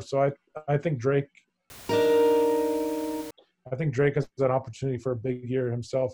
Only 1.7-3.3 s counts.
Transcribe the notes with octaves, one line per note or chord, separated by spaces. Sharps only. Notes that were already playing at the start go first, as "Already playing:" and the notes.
D4 D#4 A#4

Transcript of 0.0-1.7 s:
So I I think Drake